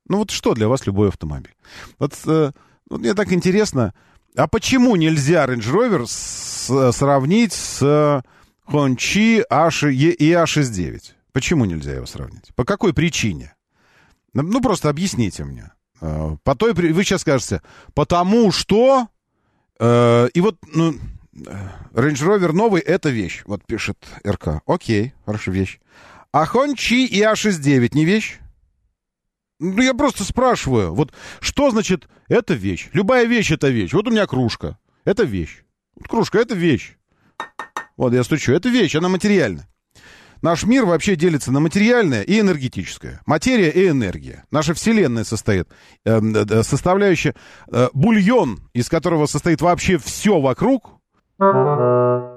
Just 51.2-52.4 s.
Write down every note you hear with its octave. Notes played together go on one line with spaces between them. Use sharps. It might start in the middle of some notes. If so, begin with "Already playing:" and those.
G3
C3
D3
B2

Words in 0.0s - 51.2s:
Ну вот что для вас любой автомобиль? Вот, э, вот мне так интересно, А почему нельзя Range Rover с, сравнить с Хончи и A69? Почему нельзя его сравнить? По какой причине? Ну, просто объясните мне. Э, по той, вы сейчас скажете, потому что... Э, и вот, ну, Range Rover новый— это вещь. Вот пишет РК. Окей, хорошая вещь. А Хончи и А69 не вещь? Ну, я просто спрашиваю. Вот что значит это вещь? Любая вещь— это вещь. Вот у меня кружка. Это вещь. Вот кружка— это вещь. Вот я стучу. Это вещь, она материальная. Наш мир вообще делится на материальное и энергетическое. Материя и энергия. Наша Вселенная состоит, э, э, составляющая э, бульон, из которого состоит вообще все вокруг,